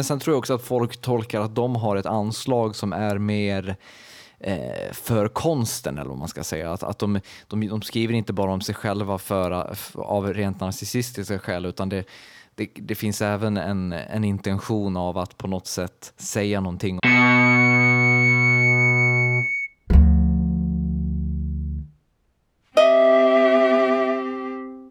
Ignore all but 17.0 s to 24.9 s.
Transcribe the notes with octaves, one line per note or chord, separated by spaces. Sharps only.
B2 C#7
D2 F3
C4 G4 D#5 E5